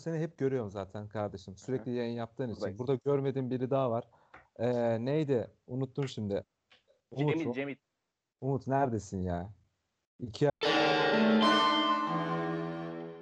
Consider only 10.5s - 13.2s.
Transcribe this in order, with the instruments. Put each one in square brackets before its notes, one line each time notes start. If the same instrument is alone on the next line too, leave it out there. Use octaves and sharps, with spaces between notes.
[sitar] D#2 G#3 A#4 [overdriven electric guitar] A4 D5
[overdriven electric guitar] A3
[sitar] D4 D#4 E5 [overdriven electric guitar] C6
[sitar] E2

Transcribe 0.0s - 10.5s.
seni hep görüyorum zaten kardeşim. Sürekli yayın yaptığın için. Buradayız. Burada görmediğim biri daha var. Ee, neydi? Unuttum şimdi. Umut, Cemil? Cemil. Umut neredesin ya? İki